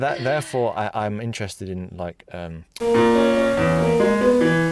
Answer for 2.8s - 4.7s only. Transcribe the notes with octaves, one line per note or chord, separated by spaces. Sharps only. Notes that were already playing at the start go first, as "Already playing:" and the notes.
Already playing: A#3
A#2
C#4
C#4
E2
A#3
G#3
B3
E3